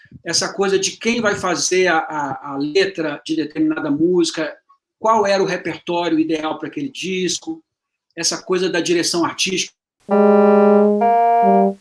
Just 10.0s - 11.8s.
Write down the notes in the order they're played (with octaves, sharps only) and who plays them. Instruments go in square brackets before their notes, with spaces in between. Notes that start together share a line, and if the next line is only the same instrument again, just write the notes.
[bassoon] G3 [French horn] G#3
[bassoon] A#3
[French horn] G3